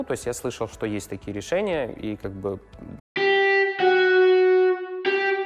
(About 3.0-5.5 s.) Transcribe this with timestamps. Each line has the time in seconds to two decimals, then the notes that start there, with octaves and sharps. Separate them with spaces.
3.17 G4
3.80 F#4
5.06 G4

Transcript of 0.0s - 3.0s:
То есть я слышал, что есть такие решения, и как бы